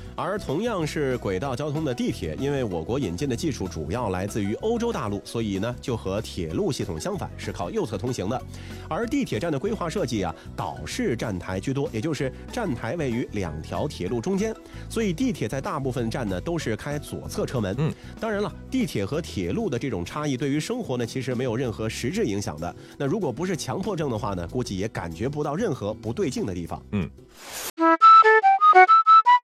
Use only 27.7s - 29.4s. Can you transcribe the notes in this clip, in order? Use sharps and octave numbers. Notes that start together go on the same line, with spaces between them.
E4
E6
A4
G5
D#6
F#4
E6
E6
B5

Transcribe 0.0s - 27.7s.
而同样是轨道交通的地铁，因为我国引进的技术主要来自于欧洲大陆，所以呢就和铁路系统相反，是靠右侧通行的。而地铁站的规划设计啊，岛式站台居多，也就是站台位于两条铁路中间，所以地铁在大部分站呢都是开左侧车门。嗯，当然了，地铁和铁路的这种差异，对于生活呢，其实没有任何实质影响的。那如果不是强迫症的话呢，估计也感觉不到任何不对劲的地方。嗯，